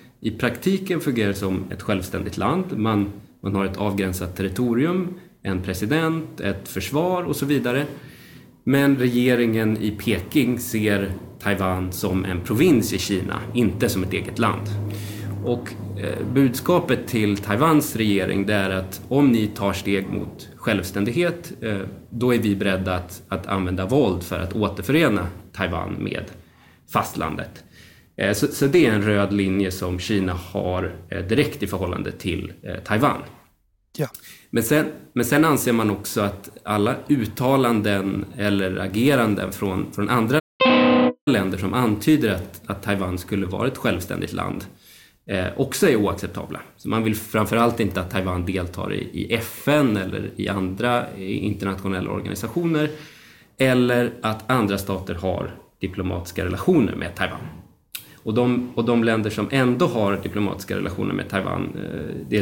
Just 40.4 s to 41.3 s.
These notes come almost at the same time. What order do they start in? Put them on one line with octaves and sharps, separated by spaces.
C5 B3 D#4 B4